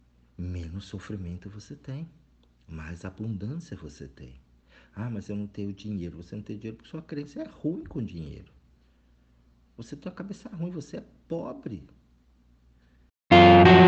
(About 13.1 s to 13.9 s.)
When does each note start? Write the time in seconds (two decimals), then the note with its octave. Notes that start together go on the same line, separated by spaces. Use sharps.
13.31 F#2 F4
13.65 F3 F#4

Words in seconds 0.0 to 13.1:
menos sofrimento você tem, mais abundância você tem. Ah, mas eu não tenho dinheiro. Você não tem dinheiro porque sua crença é ruim com dinheiro. Você tem a cabeça ruim, você é pobre.